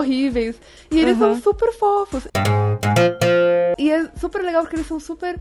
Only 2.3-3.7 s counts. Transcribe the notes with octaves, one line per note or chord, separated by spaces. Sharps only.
G2
G#2
G#2
F3
F3